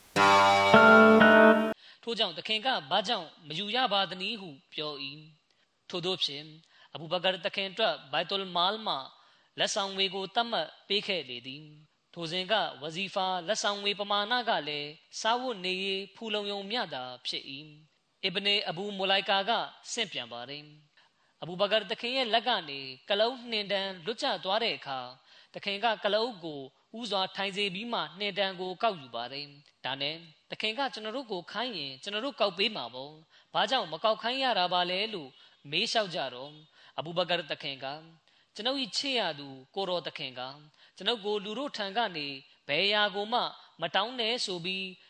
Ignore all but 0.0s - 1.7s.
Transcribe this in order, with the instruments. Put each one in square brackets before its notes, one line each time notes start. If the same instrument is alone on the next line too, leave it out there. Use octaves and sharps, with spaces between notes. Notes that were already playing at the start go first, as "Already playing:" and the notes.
[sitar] G2
[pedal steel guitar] A3 F6
A3 D#4 F#6